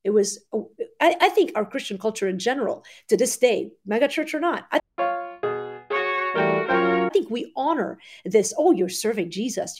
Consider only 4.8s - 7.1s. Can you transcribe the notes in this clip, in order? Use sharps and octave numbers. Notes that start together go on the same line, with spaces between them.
F4 C#5 F5
B2 G#4
F#4 G#4 C#5
E3 G3 A3 F#4 A#4 G5
F#3 C#4 F4 A#4 C5 C#5 F5 G5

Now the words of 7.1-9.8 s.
think we honor this. Oh, you're serving Jesus.